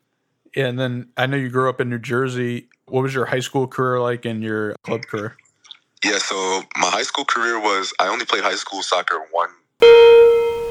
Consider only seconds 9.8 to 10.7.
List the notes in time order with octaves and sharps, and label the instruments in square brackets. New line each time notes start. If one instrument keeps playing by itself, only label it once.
[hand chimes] A#4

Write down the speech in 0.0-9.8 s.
Yeah, and then I know you grew up in New Jersey. What was your high school career like and your club career? Yeah, so my high school career was I only played high school soccer one